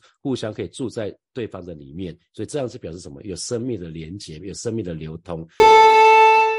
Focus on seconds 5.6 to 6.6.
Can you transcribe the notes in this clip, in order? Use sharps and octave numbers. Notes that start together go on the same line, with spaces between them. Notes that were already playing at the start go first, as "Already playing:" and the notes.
Already playing: A4
A4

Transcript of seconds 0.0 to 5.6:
互相可以住在对方的里面，所以这样是表示什么？有生命的连接，有生命的流通。